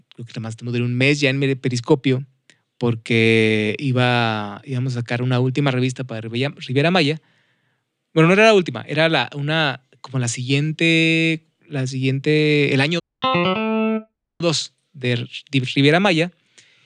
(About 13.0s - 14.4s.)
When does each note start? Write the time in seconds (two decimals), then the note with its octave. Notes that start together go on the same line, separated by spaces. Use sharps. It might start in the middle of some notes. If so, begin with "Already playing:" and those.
13.24 C4
13.34 F3
13.45 F#3
13.56 A3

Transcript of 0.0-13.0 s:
creo que nada más duré un mes ya en Periscopio porque iba, íbamos a sacar una última revista para Riviera Maya. Bueno, no era la última, era la, una, como la siguiente la siguiente, el año